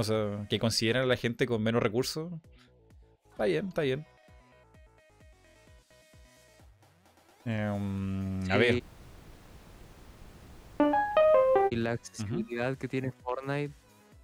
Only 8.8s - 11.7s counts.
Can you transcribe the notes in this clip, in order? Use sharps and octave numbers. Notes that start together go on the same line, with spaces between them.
D4
G#5
D#5
C5
G4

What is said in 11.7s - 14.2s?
la accesibilidad que tiene Fortnite.